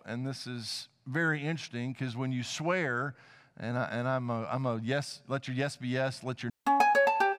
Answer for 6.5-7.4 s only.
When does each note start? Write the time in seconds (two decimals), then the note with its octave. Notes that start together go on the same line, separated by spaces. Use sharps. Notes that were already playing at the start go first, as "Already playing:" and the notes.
6.66 C#4
6.80 G#5
6.95 C#5
7.07 A5
7.20 G4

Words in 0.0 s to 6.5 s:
And this is very interesting because when you swear, and, I, and I'm, a, I'm a yes, let your yes be yes, let your